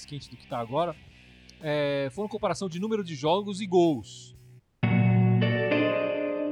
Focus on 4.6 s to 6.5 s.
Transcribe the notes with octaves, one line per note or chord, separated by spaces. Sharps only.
A#2 F#3 F#4
F#4 A4 D5
D4 G#4 C5 D5 D#5